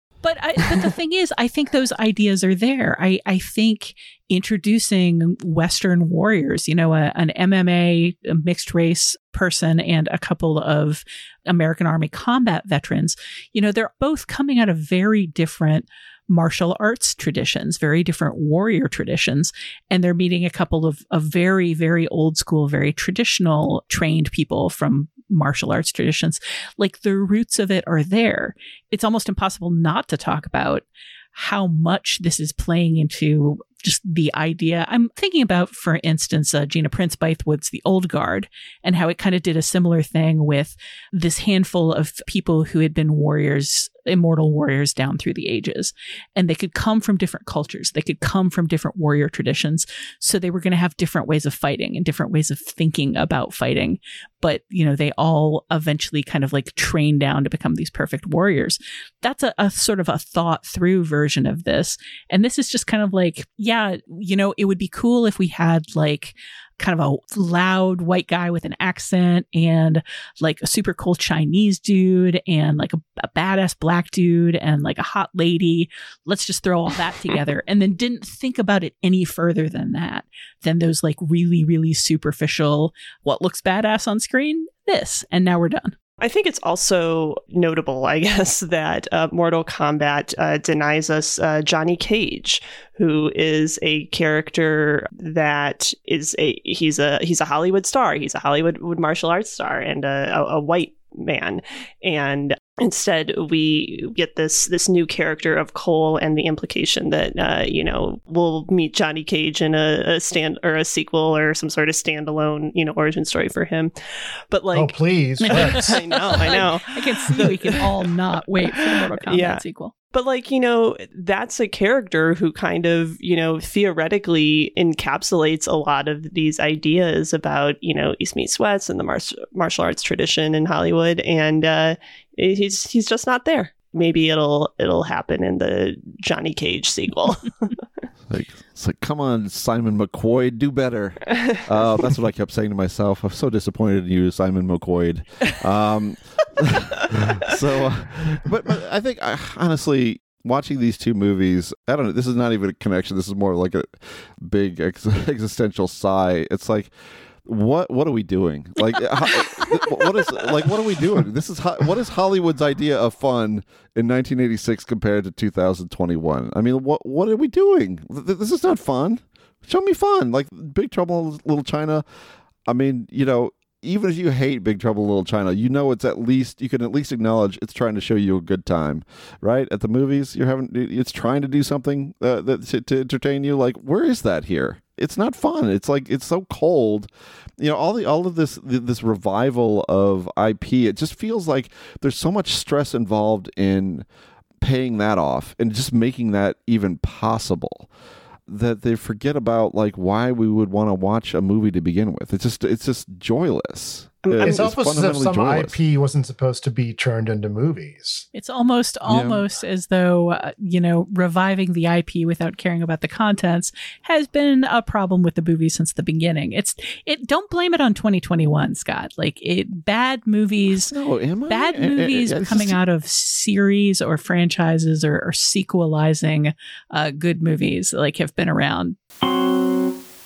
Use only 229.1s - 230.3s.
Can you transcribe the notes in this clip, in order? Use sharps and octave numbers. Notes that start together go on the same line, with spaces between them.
F#3 C4 F#4 C6